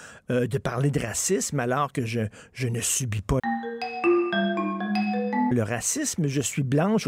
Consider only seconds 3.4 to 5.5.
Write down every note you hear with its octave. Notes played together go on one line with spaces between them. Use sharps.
A#3
A#4
F#5
F4
G3
D#4
G#3
F#5
B4
B3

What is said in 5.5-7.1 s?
le racisme, je suis blanche,